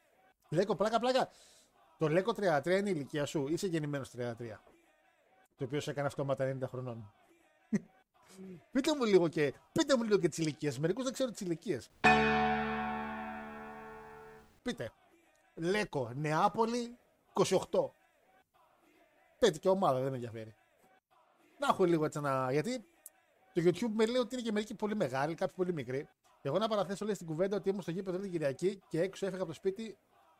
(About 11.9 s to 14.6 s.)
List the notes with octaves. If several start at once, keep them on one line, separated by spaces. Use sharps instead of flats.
D2 A3 F#5 A6 D#7